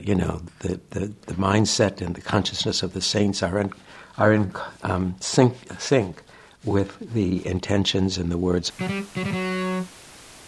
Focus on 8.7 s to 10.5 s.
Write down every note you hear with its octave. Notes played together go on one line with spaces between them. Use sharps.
F#3
G3
F#3
G3
F#3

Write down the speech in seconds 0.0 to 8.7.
you know the, the, the mindset and the consciousness of the saints are in are in um, sync sync with the intentions and the words